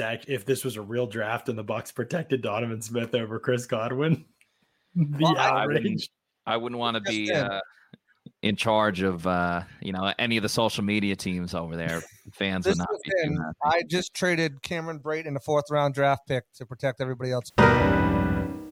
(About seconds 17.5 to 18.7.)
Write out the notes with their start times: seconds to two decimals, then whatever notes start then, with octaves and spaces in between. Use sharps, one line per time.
17.58 G1 D#2 B2 G3 D#4 A#4 B4
17.80 C2 F2 G#2 C#4